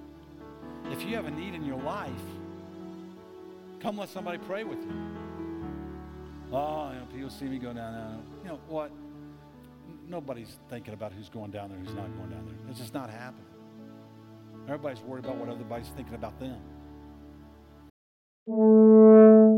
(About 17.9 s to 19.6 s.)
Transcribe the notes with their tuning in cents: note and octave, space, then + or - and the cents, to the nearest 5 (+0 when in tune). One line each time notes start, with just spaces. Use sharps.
A3 -10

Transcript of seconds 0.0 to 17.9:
If you have a need in your life, come let somebody pray with you. Oh, you know, people see me go down there. You know what? Nobody's thinking about who's going down there, who's not going down there. It's just not happening. Everybody's worried about what everybody's thinking about them.